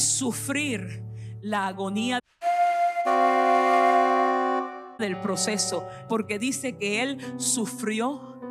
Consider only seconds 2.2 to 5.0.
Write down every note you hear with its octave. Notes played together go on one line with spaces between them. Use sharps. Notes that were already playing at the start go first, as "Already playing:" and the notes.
F5
C4 F#4 D5 F5